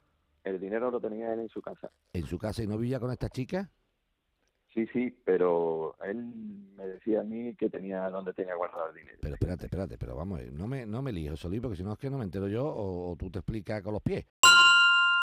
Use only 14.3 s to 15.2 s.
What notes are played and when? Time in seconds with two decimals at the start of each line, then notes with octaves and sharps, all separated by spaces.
14.43 C6 F6 F7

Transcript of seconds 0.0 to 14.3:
el dinero lo tenía él en su casa. ¿En su casa y no vivía con esta chica? Sí, sí, pero él me decía a mí que tenía dónde tenía guardado el dinero. Pero espérate, espérate, pero vamos, a ver, no me, no me lío, Solí, porque si no es que no me entero yo o, o tú te explicas con los pies.